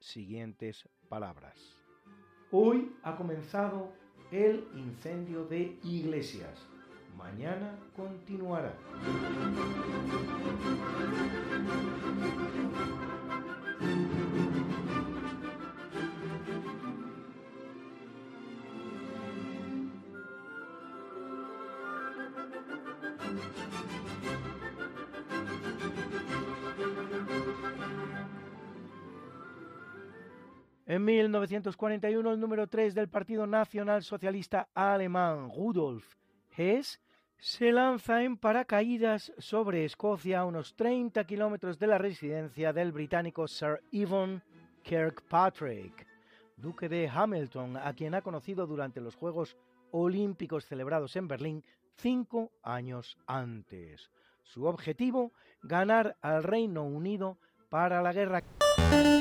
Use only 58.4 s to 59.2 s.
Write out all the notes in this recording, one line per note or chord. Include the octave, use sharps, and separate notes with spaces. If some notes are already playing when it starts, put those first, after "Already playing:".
D5
E2
D4
D4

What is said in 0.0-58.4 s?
siguientes palabras. Hoy ha comenzado el incendio de iglesias. Mañana continuará. En 1941, el número 3 del Partido Nacional Socialista Alemán, Rudolf Hess, se lanza en paracaídas sobre Escocia a unos 30 kilómetros de la residencia del británico Sir Evan Kirkpatrick, duque de Hamilton, a quien ha conocido durante los Juegos Olímpicos celebrados en Berlín cinco años antes. Su objetivo, ganar al Reino Unido para la guerra